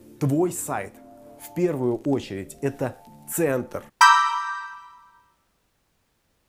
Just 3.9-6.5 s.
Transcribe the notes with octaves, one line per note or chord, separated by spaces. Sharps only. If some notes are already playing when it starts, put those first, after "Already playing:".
A#5 B5 D6 E6 G6